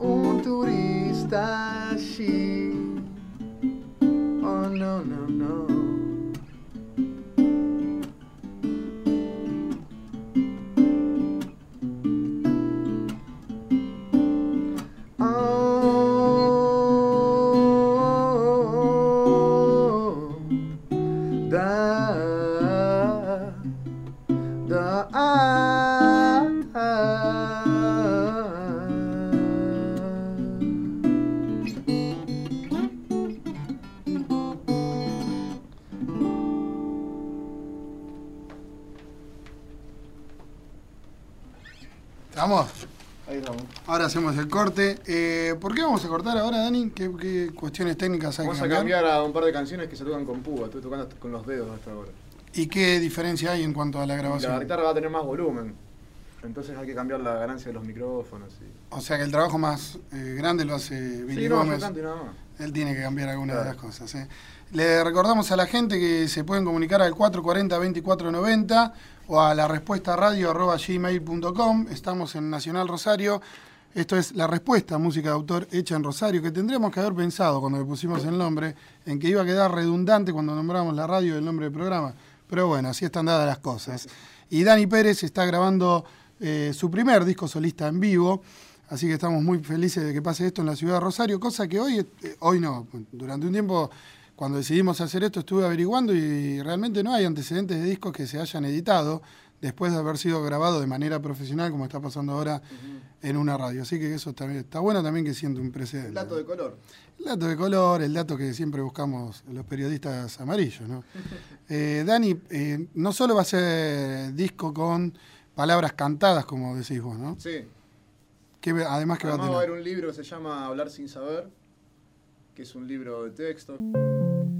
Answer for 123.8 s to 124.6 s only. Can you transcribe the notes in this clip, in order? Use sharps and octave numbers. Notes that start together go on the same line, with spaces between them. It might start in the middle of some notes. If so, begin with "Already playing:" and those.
Already playing: A3
C#3 C5
F3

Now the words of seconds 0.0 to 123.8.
un turista allí. Hacemos el corte. Eh, ¿Por qué vamos a cortar ahora, Dani? ¿Qué, qué cuestiones técnicas hay Vamos que a cambiar? a un par de canciones que se tocan con púa. Estoy tocando con los dedos hasta ahora. ¿Y qué diferencia hay en cuanto a la La grabación? guitarra va a tener más volumen. Entonces hay que cambiar la ganancia de los micrófonos. Y... O sea que el trabajo más eh, grande lo hace Billy Sí, no, Gómez. nada más. Él tiene que cambiar algunas de las cosas. ¿eh? Le recordamos a la gente que se pueden comunicar al 440-2490 o a la respuesta radio. Estamos en Nacional Rosario. Esto es la respuesta, música de autor hecha en Rosario, que tendríamos que haber pensado cuando le pusimos el nombre, en que iba a quedar redundante cuando nombramos la radio el nombre del programa. Pero bueno, así están dadas las cosas. Y Dani Pérez está grabando eh, su primer disco solista en vivo. Así que estamos muy felices de que pase esto en la ciudad de Rosario, cosa que hoy, eh, hoy no, durante un tiempo cuando decidimos hacer esto estuve averiguando y realmente no hay antecedentes de discos que se hayan editado después de haber sido grabado de manera profesional como está pasando ahora en una radio. Así que eso también está bueno también que siente un precedente. El dato de color. El dato de color, el dato que siempre buscamos los periodistas amarillos, ¿no? Eh, Dani, eh, no solo va a ser disco con palabras cantadas, como decís vos, ¿no? Sí. Que además que va a Además va a tener. haber un libro que se llama Hablar sin saber, que es un libro de textos